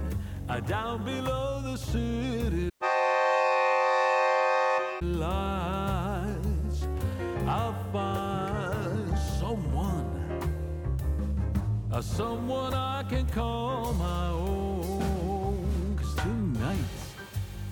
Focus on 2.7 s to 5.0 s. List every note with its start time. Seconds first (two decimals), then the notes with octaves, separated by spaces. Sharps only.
2.82 F#4 C5 D#5 G5 A5 D#6